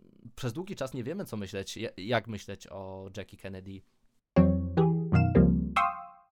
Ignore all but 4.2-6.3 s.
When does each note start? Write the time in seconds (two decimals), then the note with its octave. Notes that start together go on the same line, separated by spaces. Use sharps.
4.36 F2 E3 F#3 C4 C#5
4.77 E3 G4 G#4
5.12 F#2 B2 D#3 F5 E7
5.35 C#2 F3 G3 A#3 C4
5.76 F5 G5 C6 C#6 D#6 E6